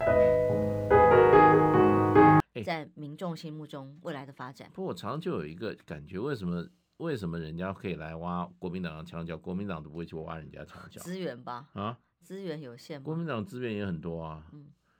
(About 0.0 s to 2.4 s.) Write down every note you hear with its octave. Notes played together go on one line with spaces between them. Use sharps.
E5
G#1 B4 D#5
G#2
G#1 G#4 B4
F#4 A#4
D#3 G#4
G#4
G#2 F#4
D#3 G#4